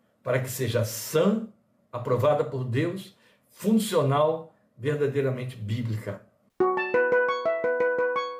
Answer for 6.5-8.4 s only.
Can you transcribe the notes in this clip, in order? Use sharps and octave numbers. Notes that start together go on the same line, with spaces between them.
F#4
A5
B4
B4
C#6
E5
B4
B4
B4
C#6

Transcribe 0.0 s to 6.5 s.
para que seja sã, aprovada por Deus, funcional, verdadeiramente bíblica.